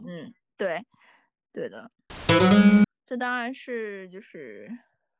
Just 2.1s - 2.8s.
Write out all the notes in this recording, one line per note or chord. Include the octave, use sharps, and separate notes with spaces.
E3
F#3
G#3